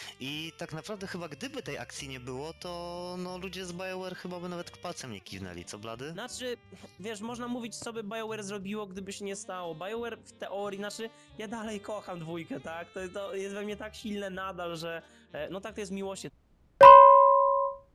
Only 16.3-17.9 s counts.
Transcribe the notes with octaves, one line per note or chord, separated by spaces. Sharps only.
C#5 B5 C6